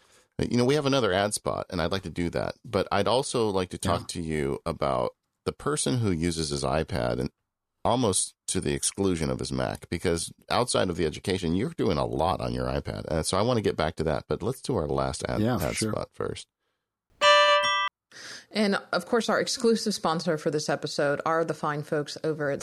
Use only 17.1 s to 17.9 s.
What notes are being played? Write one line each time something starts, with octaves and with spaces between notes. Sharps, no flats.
D5 B5 G6 B6 E7 G7
D6 B6 G7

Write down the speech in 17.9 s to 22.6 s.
And of course, our exclusive sponsor for this episode are the fine folks over at